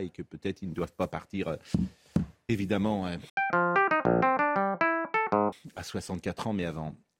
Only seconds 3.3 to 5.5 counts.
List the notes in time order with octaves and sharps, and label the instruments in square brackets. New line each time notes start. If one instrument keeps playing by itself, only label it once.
[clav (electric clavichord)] G5
F3
G4
D#4
A#1
C4
D4
G3
E4
A4
G#2